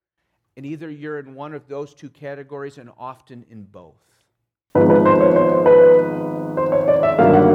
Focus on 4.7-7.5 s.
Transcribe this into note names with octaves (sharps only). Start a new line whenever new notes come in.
G#1 G#2 F3 G#3 B3 B4
B4
C5
C#5
C5
B4
C5
C#5
D5
E5
G1 G2 D#3 F#3 A#3 F5
F#5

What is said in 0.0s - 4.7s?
And either you're in one of those two categories and often in both.